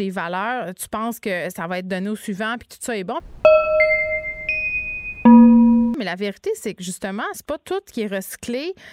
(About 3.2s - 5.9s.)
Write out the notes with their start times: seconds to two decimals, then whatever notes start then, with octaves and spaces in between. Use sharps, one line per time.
3.45 D#5
3.80 C7
4.49 D#7
5.25 A#3